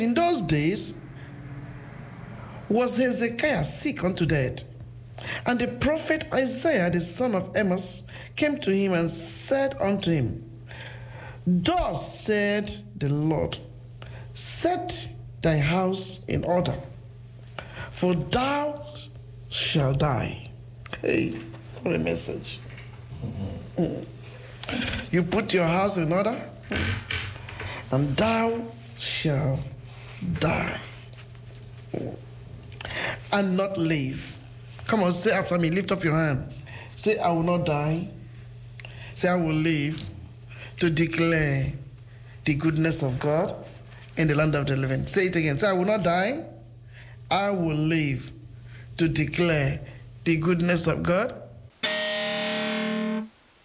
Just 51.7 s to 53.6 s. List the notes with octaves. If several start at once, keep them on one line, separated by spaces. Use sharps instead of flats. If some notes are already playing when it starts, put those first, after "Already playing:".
A3 D#5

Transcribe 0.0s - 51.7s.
In those days was Hezekiah sick unto death. And the prophet Isaiah, the son of Amos, came to him and said unto him, Thus said the Lord, Set thy house in order, for thou shalt die. Hey, what a message. Mm. You put your house in order, and thou shalt die and not live. Come on, say after me. Lift up your hand. Say, I will not die. Say, I will live to declare the goodness of God in the land of the living. Say it again. Say, I will not die. I will live to declare the goodness of God